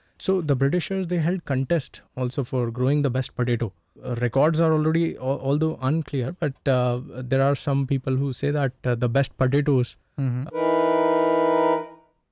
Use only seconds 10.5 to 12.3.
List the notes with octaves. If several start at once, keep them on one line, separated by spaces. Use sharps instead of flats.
E3 D#4 A#4 B4